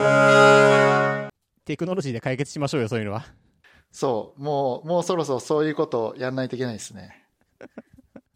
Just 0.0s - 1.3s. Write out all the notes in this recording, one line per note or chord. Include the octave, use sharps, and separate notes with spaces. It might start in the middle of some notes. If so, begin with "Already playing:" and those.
Already playing: C#3 G#3
G#4
F#4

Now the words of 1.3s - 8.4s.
テクノロジーで解決しましょうよ、そういうのは。そう。もう、もうそろそろそういうことをやんないといけないですね。